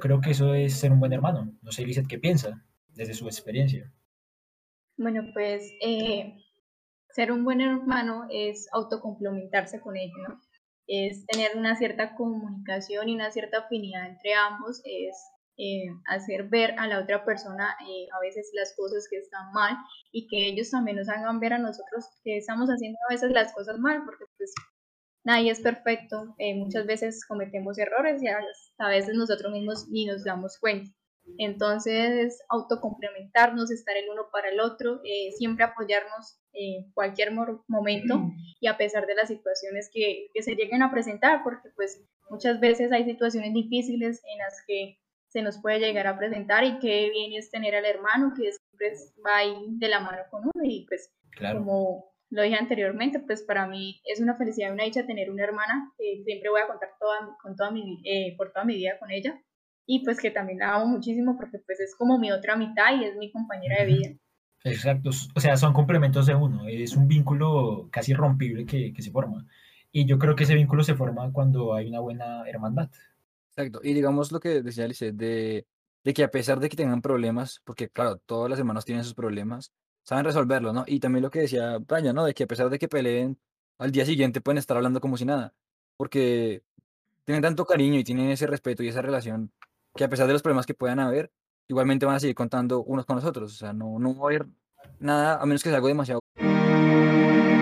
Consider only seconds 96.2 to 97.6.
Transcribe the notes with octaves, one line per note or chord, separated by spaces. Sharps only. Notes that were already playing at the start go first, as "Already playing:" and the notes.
D#3 G3 A#3 D#4 A#4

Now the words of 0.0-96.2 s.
creo que eso es ser un buen hermano. No sé, Lizeth, qué piensa desde su experiencia. Bueno, pues eh, ser un buen hermano es autocomplementarse con ellos. Es tener una cierta comunicación y una cierta afinidad entre ambos, es eh, hacer ver a la otra persona eh, a veces las cosas que están mal y que ellos también nos hagan ver a nosotros que estamos haciendo a veces las cosas mal, porque pues nadie es perfecto, muchas veces cometemos errores y a veces nosotros mismos ni nos damos cuenta. Entonces, autocomplementarnos, estar el uno para el otro, eh, siempre apoyarnos en cualquier momento y a pesar de las situaciones que, que, se lleguen a presentar, porque pues muchas veces hay situaciones difíciles en las que se nos puede llegar a presentar y qué bien es tener al hermano que siempre va ahí de la mano con uno y pues como lo dije anteriormente, pues para mí es una felicidad y una dicha tener una hermana que siempre voy a contar toda, con toda mi, eh, por toda mi vida con ella y pues que también la amo muchísimo porque pues es como mi otra mitad y es mi compañera de vida. Exacto, o sea, son complementos de uno, es un vínculo casi rompible que, que se forma. Y yo creo que ese vínculo se forma cuando hay una buena hermandad. Exacto, y digamos lo que decía Alice, de, de que a pesar de que tengan problemas, porque claro, todos los hermanos tienen sus problemas, saben resolverlo, ¿no? Y también lo que decía Brian, ¿no? De que a pesar de que peleen, al día siguiente pueden estar hablando como si nada, porque tienen tanto cariño y tienen ese respeto y esa relación que a pesar de los problemas que puedan haber, igualmente van a seguir contando unos con los otros. O sea, no, no va a haber nada, a menos que sea algo demasiado